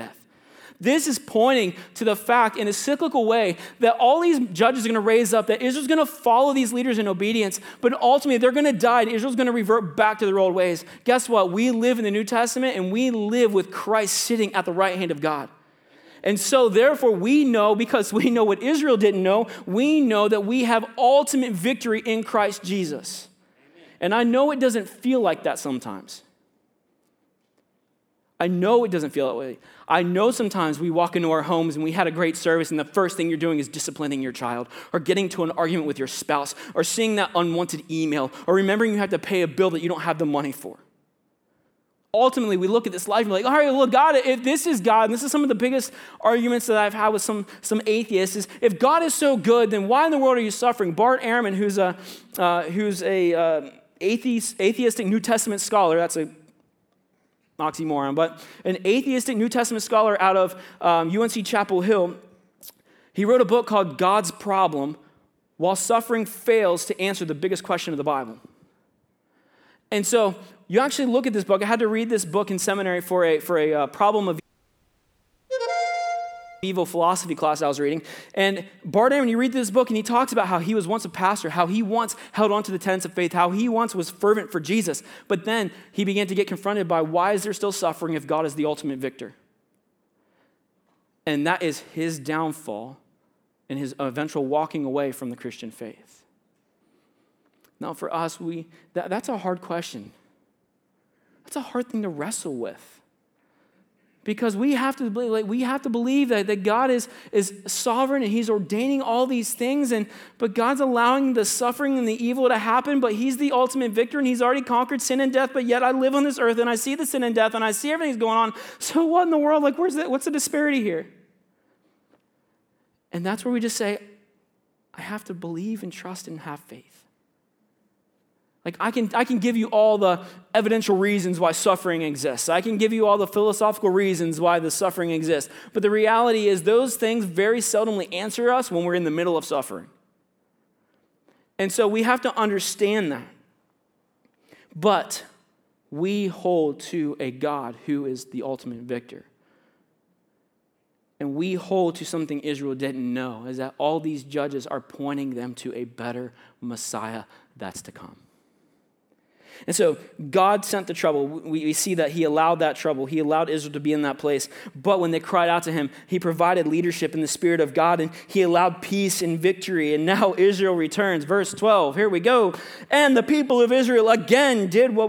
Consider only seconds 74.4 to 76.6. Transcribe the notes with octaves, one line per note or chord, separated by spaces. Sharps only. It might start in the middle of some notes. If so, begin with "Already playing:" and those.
C5
A#4
F5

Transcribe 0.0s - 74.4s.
death. This is pointing to the fact in a cyclical way that all these judges are going to raise up, that Israel's going to follow these leaders in obedience, but ultimately they're going to die and Israel's going to revert back to their old ways. Guess what? We live in the New Testament and we live with Christ sitting at the right hand of God. And so, therefore, we know, because we know what Israel didn't know, we know that we have ultimate victory in Christ Jesus. And I know it doesn't feel like that sometimes. I know it doesn't feel that way. I know sometimes we walk into our homes and we had a great service, and the first thing you're doing is disciplining your child, or getting to an argument with your spouse, or seeing that unwanted email, or remembering you have to pay a bill that you don't have the money for. Ultimately, we look at this life and we're like, all right, look, God, if this is God, and this is some of the biggest arguments that I've had with some, some atheists, is if God is so good, then why in the world are you suffering? Bart Ehrman, who's a, uh, who's a uh, atheist, atheistic New Testament scholar, that's a oxymoron, but an atheistic New Testament scholar out of um, UNC Chapel Hill, he wrote a book called God's Problem While Suffering Fails to Answer the Biggest Question of the Bible. And so you actually look at this book. I had to read this book in seminary for a, for a uh, problem of